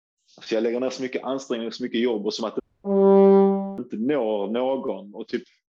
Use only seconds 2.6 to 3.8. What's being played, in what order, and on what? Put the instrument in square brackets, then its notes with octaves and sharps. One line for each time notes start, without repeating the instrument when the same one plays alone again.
[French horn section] G3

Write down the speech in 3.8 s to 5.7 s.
inte når någon. Och typ,